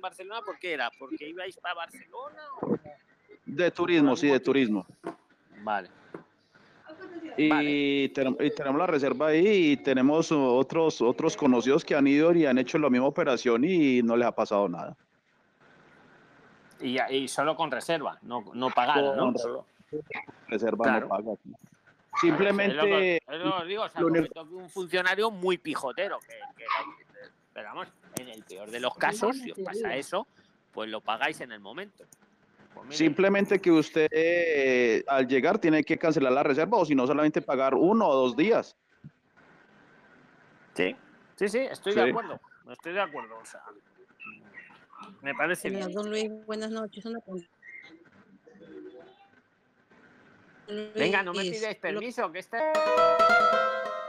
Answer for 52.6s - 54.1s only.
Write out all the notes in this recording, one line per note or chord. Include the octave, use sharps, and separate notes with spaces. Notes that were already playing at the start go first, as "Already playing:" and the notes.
Already playing: D#4
D#5
B4
E5
D#5 E5
F5
E5
C5
D#5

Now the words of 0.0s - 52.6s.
Barcelona? ¿Por qué era? ¿Porque ibais para Barcelona? De turismo, sí, de turismo. Vale. Y, tenemos la reserva ahí y tenemos otros, otros conocidos que han ido y han hecho la misma operación y no les ha pasado nada. Y, y solo con reserva, no, no pagada, ¿no? Reserva no paga. Simplemente. lo, digo, un funcionario muy pijotero. Que, pero vamos, en el peor de los casos, si os pasa eso, pues lo pagáis en el momento. Pues Simplemente que usted eh, al llegar tiene que cancelar la reserva o si no solamente pagar uno o dos días. Sí, sí, sí, estoy de acuerdo. Estoy de acuerdo. O sea, me parece bien. Don Luis, buenas noches. Una Venga, no me pidáis permiso, que esta